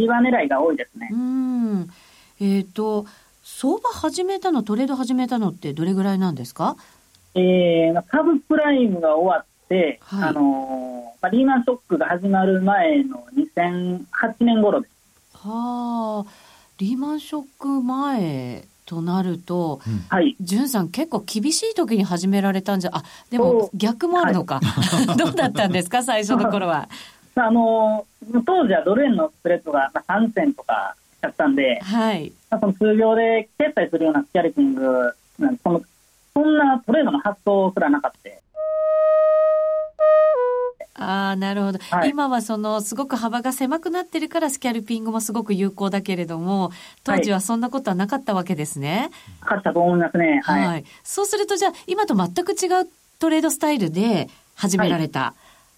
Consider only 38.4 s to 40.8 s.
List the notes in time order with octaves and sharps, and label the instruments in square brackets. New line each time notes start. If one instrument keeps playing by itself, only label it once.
[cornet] D#5
D#5
B4